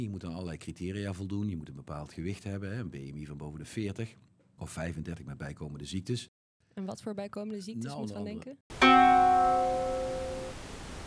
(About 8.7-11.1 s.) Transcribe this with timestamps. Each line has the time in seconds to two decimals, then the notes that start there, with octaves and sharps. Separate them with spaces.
8.82 C4 F#4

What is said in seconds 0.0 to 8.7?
Je moet aan allerlei criteria voldoen. Je moet een bepaald gewicht hebben, een BMI van boven de 40 of 35 met bijkomende ziektes. En wat voor bijkomende ziektes Nou, moet gaan onder denken?